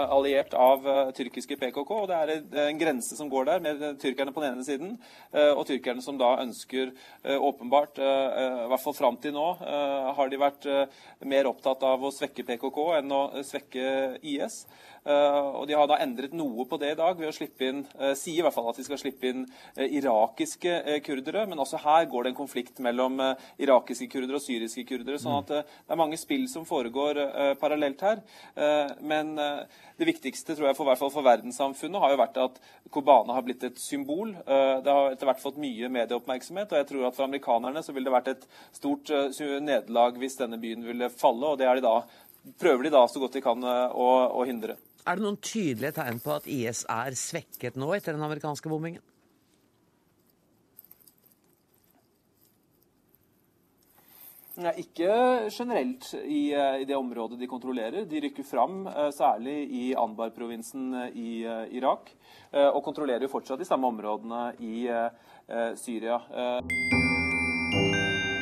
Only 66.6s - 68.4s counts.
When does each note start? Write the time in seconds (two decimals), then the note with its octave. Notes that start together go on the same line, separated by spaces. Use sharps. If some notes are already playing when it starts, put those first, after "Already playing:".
Already playing: F1 E2 C3
66.70 C7
66.91 F1 E2 C3 D7
67.31 D7
67.72 A1 G2 E3 G3 D4 F7
67.93 G6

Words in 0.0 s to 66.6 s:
alliert av uh, tyrkiske PKK. og Det er en, en grense som går der, med tyrkerne på den ene siden, uh, og tyrkerne som da ønsker åpenbart, i hvert fall fram til nå, har de vært mer opptatt av å svekke PKK enn å svekke IS. og De har da endret noe på det i dag ved å slippe inn, sier i hvert fall at de skal slippe inn irakiske kurdere, men også her går det en konflikt mellom irakiske kurdere og syriske kurdere kurdere. sånn at eh, det er mange spill som foregår uh, parallelt her. Uh, men det viktigste tror jeg for, for verdenssamfunnet har jo vært at Kobane har blitt et symbol. det har etter hvert fått mye medieoppmerksomhet, og jeg tror at for amerikanerne så ville det vært et stort nederlag hvis denne byen ville falle, og det de da, prøver de da så godt de kan å, å hindre. Er det noen tydelige tegn på at IS er svekket nå etter den amerikanske bombingen? Nei, ikke generelt i, eh, i, det området de kontrollerer. De rykker fram, eh, særlig i Anbar-provinsen eh, i Irak, og kontrollerer jo fortsatt de samme områdene i Syria.